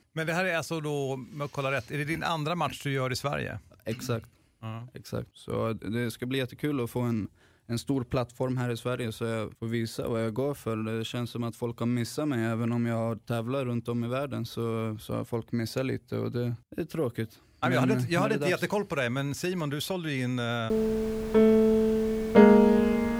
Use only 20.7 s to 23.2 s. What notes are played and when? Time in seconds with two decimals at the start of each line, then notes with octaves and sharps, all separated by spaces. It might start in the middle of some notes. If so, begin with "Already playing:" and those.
Already playing: A3
21.34 A3
22.35 G#3 A#3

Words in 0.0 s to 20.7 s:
Men det här är alltså då, om jag kollar rätt, är det din andra match du gör i Sverige? Exakt. Exakt. Så det ska bli jättekul att få en, en stor plattform här i Sverige så jag får visa vad jag går för. Det känns som att folk har missat mig, även om jag har tävlat runt om i världen så, så har folk missat lite och det, det är tråkigt. Men jag hade, eh, jag hade inte dags. jättekoll på dig, men Simon, du sålde in, uh,